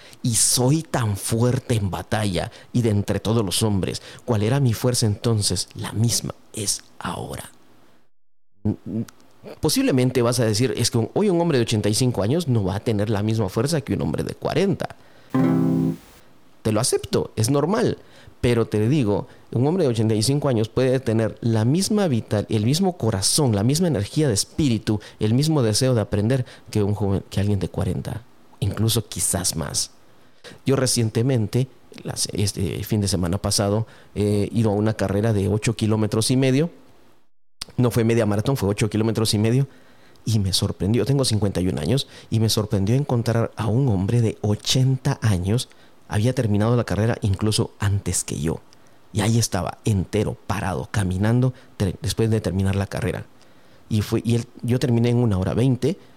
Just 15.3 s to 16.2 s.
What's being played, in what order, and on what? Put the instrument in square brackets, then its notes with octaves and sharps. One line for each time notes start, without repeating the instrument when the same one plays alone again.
[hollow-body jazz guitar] C3
E2
E3
G#2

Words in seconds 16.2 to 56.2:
Te lo acepto, es normal. Pero te digo, un hombre de 85 años puede tener la misma vital, el mismo corazón, la misma energía de espíritu, el mismo deseo de aprender que un joven, que alguien de 40, incluso quizás más. Yo recientemente, este fin de semana pasado, he ido a una carrera de 8 kilómetros y medio. No fue media maratón, fue 8 kilómetros y medio. Y me sorprendió, tengo 51 años, y me sorprendió encontrar a un hombre de 80 años había terminado la carrera incluso antes que yo. Y ahí estaba, entero, parado, caminando después de terminar la carrera. Y, fue, y él, yo terminé en una hora veinte,